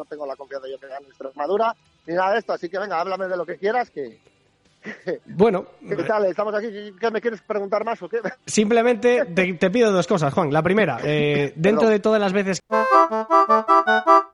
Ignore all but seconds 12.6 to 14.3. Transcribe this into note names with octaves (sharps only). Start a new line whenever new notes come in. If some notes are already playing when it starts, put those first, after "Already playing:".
A3 C5
E4 G4
A3
E4 G4
A3 D5
E4 G4 E5
A3 F#5
E4 G4